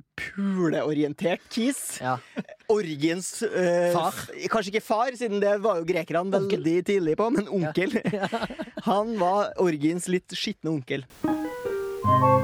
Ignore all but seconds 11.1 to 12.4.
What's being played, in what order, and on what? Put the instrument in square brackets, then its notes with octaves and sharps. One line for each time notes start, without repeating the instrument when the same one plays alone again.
[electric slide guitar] D#4 G#5
B4
G4 A#4
[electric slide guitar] G#2 C3 [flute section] D#5 C6
[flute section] C5 A5 C#6